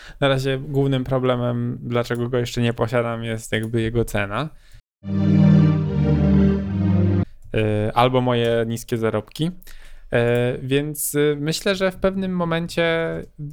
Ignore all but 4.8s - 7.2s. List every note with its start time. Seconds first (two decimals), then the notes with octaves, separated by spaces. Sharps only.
5.01 G2 D#3 G3 D5
5.80 D#2 D3 G3 A#4
6.20 G4
6.60 G2 F3 D#4